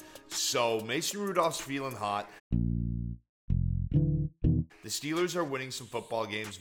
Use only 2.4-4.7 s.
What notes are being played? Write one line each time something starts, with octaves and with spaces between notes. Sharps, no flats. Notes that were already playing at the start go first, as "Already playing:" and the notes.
A#1
F1
D#1 D3 E3
E2 B2 D#3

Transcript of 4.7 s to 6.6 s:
The Steelers are winning some football games.